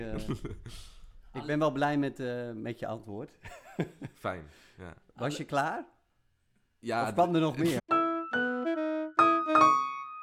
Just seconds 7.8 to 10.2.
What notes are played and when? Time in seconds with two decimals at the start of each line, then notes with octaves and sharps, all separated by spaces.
7.90 E4 E6
8.33 B3 F#6
8.65 E4
8.76 D#4
9.18 E4 D#6
9.47 D#4
9.55 D#6
9.61 C#6